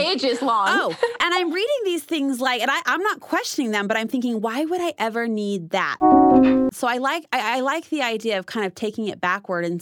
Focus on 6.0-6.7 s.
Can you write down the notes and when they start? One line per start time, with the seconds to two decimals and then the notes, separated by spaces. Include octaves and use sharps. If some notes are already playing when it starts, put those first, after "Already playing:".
Already playing: D#4 F#4
6.12 C#4
6.31 C4